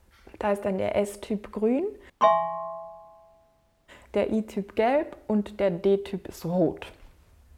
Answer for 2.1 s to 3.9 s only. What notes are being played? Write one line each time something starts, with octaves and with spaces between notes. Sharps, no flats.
E5 G#5 C6 C#6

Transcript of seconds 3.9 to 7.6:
der I-Typ gelb und der D-Typ ist rot.